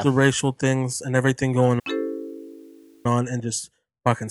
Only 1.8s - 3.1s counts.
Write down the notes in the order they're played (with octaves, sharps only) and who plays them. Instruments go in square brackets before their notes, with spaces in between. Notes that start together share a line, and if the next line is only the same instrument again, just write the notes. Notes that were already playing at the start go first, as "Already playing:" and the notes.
[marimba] C#4 E4 G4 A4 C5